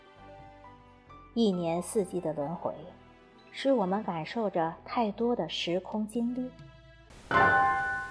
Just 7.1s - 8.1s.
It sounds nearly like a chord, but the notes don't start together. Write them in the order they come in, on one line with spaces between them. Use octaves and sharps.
F#6 C6 A6 G5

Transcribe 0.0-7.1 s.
一年四季的轮回。使我们感受着太多的时空经历，